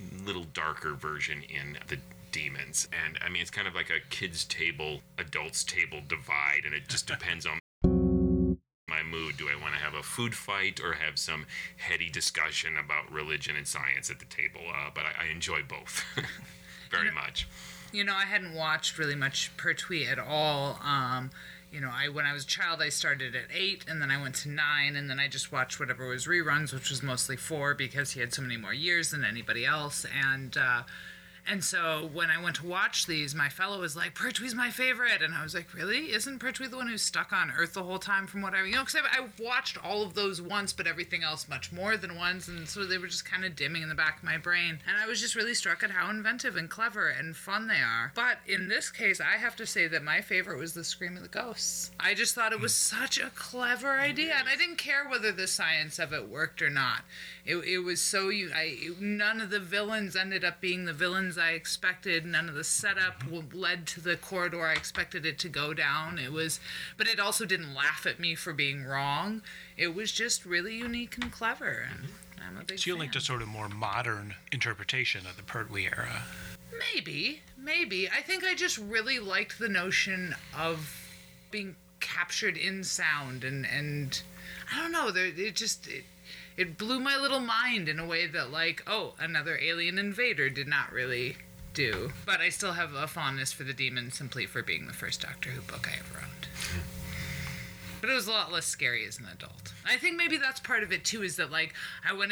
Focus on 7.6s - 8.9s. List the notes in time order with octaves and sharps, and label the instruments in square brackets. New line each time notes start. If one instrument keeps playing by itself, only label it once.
[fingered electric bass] C2 F2 F#3 C4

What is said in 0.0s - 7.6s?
little darker version in the Dæmons. And I mean, it's kind of like a kids' table, adults' table divide, and it just depends on